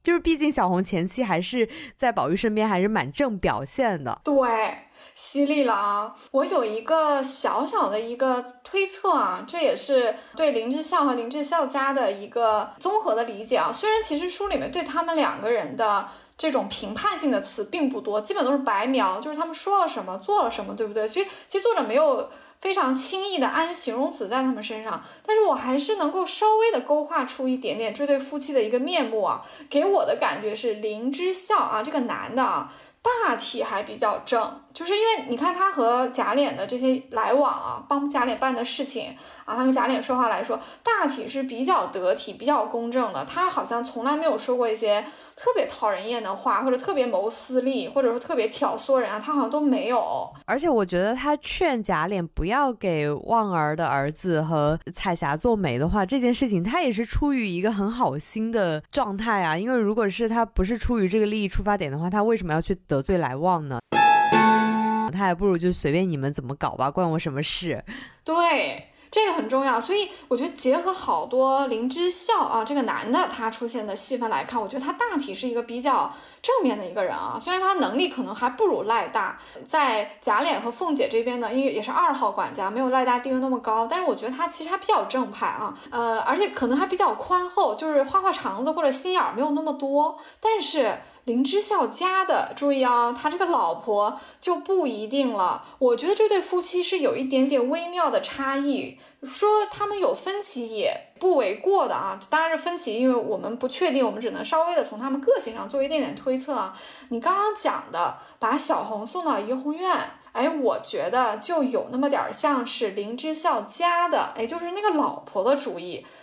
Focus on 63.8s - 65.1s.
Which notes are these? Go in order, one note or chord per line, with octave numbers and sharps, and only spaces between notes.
E5 G#5 A5
A3 F#5 A5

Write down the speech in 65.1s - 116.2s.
他还不如就随随便你们怎么搞吧，关我什么事？对。这个很重要，所以我觉得结合好多林之孝啊这个男的他出现的戏份来看，我觉得他大体是一个比较正面的一个人啊。虽然他能力可能还不如赖大，在贾琏和凤姐这边呢，因为也是二号管家，没有赖大地位那么高，但是我觉得他其实还比较正派啊，呃，而且可能还比较宽厚，就是花花肠子或者心眼儿没有那么多，但是。林之孝家的，注意啊，他这个老婆就不一定了。我觉得这对夫妻是有一点点微妙的差异，说他们有分歧也不为过的啊。当然是分歧，因为我们不确定，我们只能稍微的从他们个性上做一点点推测啊。你刚刚讲的把小红送到怡红院，哎，我觉得就有那么点儿像是林之孝家的，哎，就是那个老婆的主意。